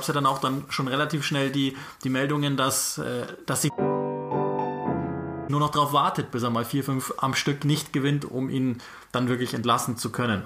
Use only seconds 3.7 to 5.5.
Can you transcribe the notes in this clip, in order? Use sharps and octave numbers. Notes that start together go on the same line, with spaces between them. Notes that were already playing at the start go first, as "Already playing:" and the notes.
Already playing: A#5
D3 G3 B3
D3 G3 B3 A5
A5
F2 C#3 E3 G#3